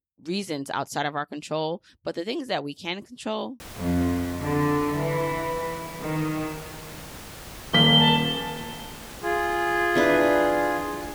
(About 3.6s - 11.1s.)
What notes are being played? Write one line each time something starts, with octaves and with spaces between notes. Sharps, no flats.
F2
D3
E3
D#3
D#1 A#3 B6 G7
A5
F4 G#4
E3 D4 B4